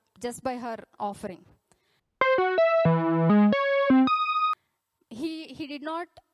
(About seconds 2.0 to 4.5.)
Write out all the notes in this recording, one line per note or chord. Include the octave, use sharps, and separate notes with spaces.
C5
F#4
E5
E3
G#3
C#5
C4
D#6